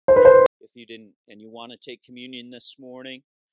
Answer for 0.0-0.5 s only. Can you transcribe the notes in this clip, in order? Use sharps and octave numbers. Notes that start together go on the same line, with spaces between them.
C5
B4
C5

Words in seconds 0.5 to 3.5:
If you didn't and you want to take communion this morning,